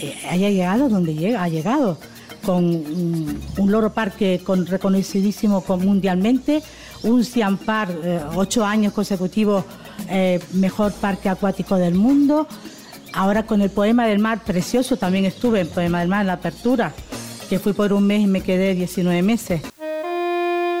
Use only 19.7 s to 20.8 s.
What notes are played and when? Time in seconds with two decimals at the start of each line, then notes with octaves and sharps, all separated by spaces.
19.79 D#4
20.03 F4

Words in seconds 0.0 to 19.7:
haya llegado donde llega, ha llegado, con un, un loro parque con, reconocidísimo con- mundialmente, un Park, eh, ocho años consecutivos, eh, mejor parque acuático del mundo. Ahora con el Poema del Mar, precioso, también estuve en Poema del Mar en la apertura, que fui por un mes y me quedé 19 meses.